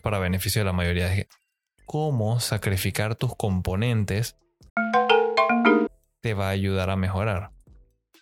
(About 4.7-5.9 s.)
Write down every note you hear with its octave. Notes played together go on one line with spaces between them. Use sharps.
A3
B4 F#5 G5 C6
A4 A#4 G5 G#5 A#5
E5 G5 C6 C#6
A#3
A3 D4 D#4 G4 G#4 A#4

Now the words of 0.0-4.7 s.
es para beneficio de la mayoría de Cómo sacrificar tus componentes